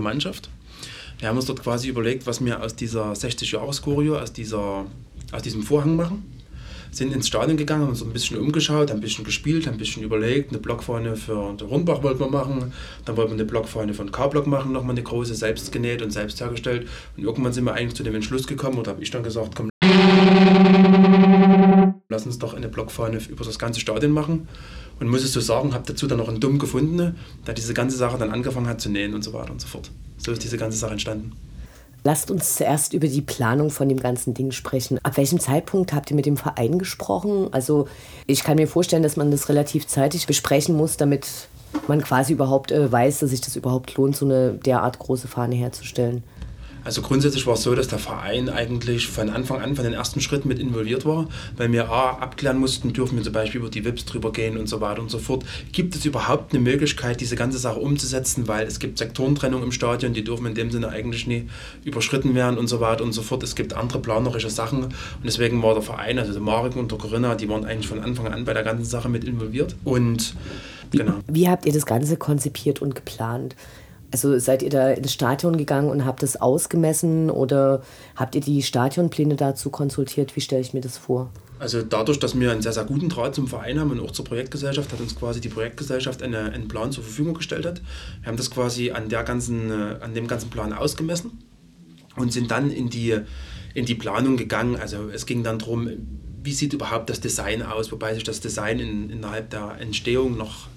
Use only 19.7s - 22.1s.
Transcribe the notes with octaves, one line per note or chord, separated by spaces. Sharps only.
F#3 G3